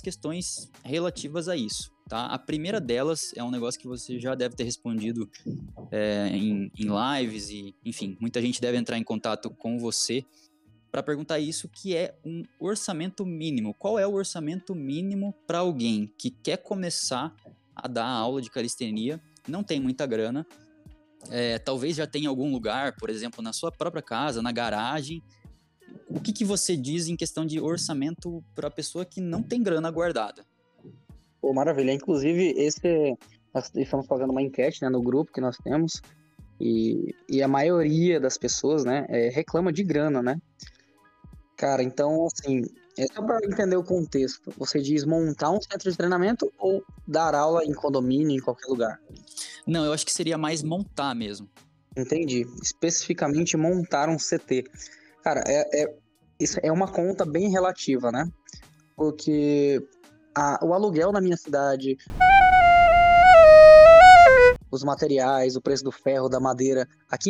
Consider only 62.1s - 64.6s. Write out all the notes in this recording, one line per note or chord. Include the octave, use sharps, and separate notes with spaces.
F#5
G5
F#5
F#5
F5
E5
F5
F#5
E5
D#5
E5
F#5
F5
C5
B4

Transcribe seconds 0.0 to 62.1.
questões relativas a isso. Tá? A primeira delas é um negócio que você já deve ter respondido é, em, em lives e, enfim, muita gente deve entrar em contato com você para perguntar isso, que é um orçamento mínimo. Qual é o orçamento mínimo para alguém que quer começar a dar aula de calistenia, não tem muita grana, é, talvez já tenha algum lugar, por exemplo, na sua própria casa, na garagem. O que, que você diz em questão de orçamento para a pessoa que não tem grana guardada? Pô, maravilha. Inclusive, esse nós estamos fazendo uma enquete né, no grupo que nós temos e, e a maioria das pessoas né, é, reclama de grana, né? Cara, então, assim, é só para entender o contexto. Você diz montar um centro de treinamento ou dar aula em condomínio, em qualquer lugar? Não, eu acho que seria mais montar mesmo. Entendi. Especificamente montar um CT. Cara, é, é, isso é uma conta bem relativa, né? Porque a, o aluguel na minha cidade,